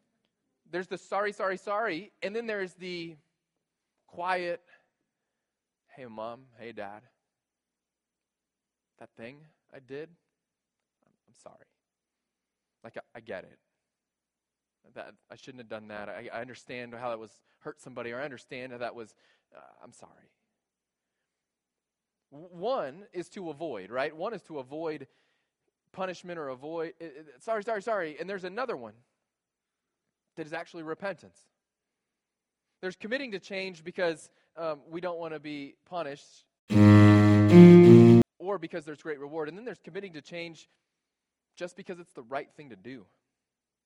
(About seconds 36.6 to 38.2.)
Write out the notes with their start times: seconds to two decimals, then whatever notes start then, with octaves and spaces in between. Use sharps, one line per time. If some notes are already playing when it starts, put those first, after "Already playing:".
36.74 G#2
37.50 F3
37.85 A#2